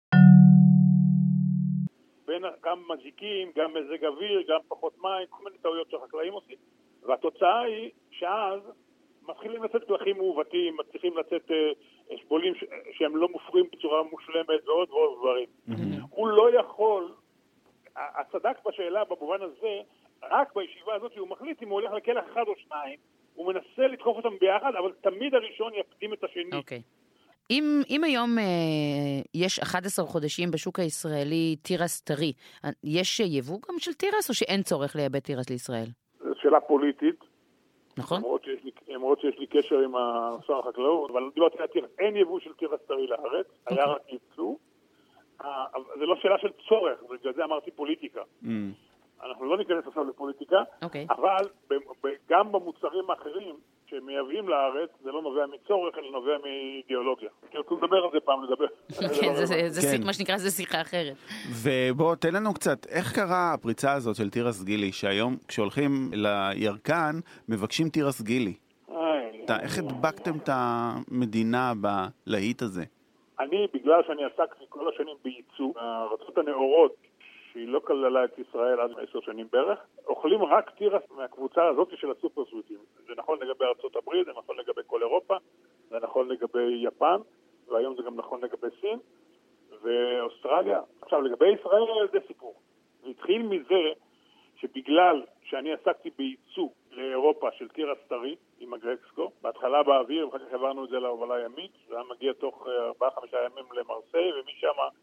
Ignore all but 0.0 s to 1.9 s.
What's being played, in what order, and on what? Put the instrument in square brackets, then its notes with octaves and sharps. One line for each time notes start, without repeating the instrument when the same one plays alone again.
[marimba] D3 F#3